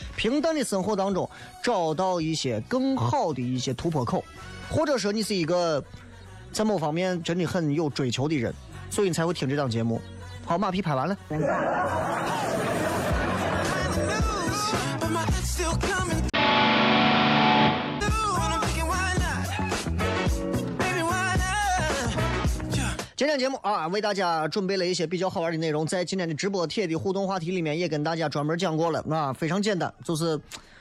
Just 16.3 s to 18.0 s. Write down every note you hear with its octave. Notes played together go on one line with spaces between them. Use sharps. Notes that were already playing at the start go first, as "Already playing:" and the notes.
D2 B2